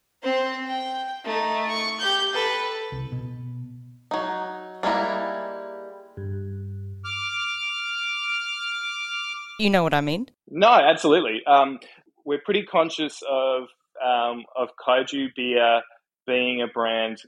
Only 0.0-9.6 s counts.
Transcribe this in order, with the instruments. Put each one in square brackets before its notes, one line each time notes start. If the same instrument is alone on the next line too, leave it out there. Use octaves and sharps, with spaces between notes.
[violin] C4 C5
G5
A3 D#4
C#6
G4 G6
A4 B4
[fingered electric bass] C2
B2
[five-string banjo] F#3 D#4
G3 G#3 A#3 E4 A#5
[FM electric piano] G2
[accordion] D6 F6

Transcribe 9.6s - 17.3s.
you know what I mean. No, absolutely. Um, we're pretty conscious of um, of kaiju beer being a brand